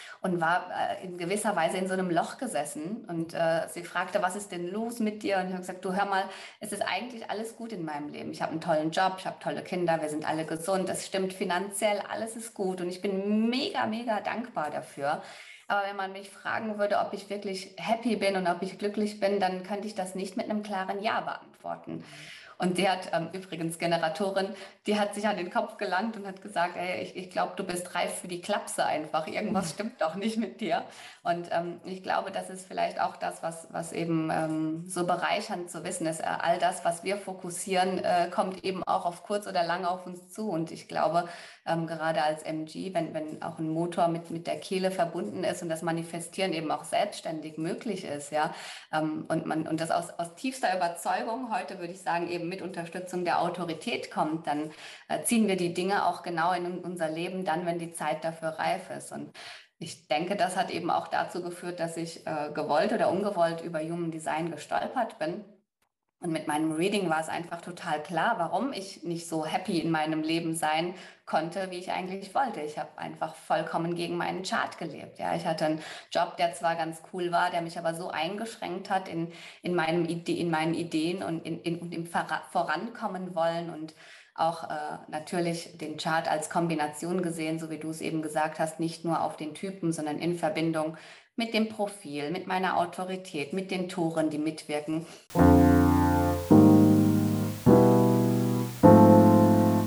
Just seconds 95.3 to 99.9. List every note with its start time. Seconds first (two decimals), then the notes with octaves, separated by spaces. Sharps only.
95.35 F2 D3 F3
96.50 G#2 D#3 G3 A#3
97.66 B2 G3 B3 E4
98.83 G#2 F3 A3 C4